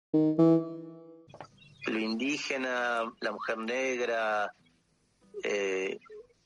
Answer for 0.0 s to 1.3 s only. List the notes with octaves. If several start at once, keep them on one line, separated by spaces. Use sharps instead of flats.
D#3
E3